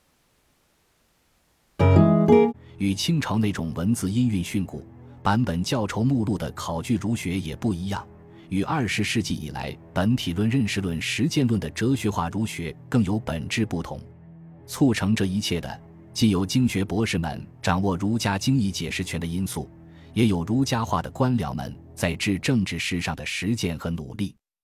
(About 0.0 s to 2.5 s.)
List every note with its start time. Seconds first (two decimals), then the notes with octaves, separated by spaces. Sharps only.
1.79 F#2 C#3 A#4
1.96 E3 G#3 E4
2.28 A#3 G#4 A#4